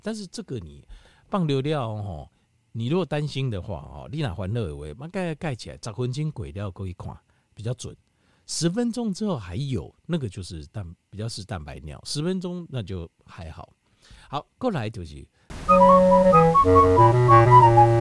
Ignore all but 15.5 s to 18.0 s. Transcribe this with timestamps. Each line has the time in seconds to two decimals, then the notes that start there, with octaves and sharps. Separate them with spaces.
15.69 F#3 D#6
15.80 B5
15.89 C#6
16.11 B5
16.24 F#3
16.33 E3 D#6
16.55 C#6
16.65 F#2
16.75 C#6
16.81 F#2
16.97 A#2 B5
17.12 B2
17.28 A#2 C#6
17.46 B2
17.51 B5
17.61 A#2 A#5
17.77 G#5